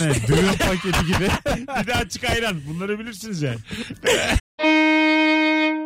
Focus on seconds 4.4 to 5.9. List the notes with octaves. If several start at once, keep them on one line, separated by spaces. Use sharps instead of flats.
D#4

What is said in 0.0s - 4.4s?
ne? Düğün paketi gibi. bir de açık ayran. Bunları bilirsiniz yani.